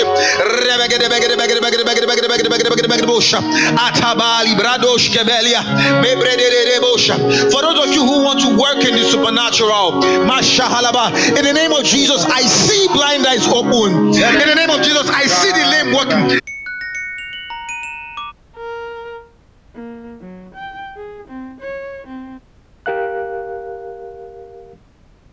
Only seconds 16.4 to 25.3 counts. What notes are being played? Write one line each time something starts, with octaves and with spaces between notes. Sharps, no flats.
C#7
F#6
A#6
C#7
F7
F#7
A#5
D#7
E7
D6
A#4
A#3
F#3
G5
G#4
C4
C#5
C4
G4 A#4 F5 F#6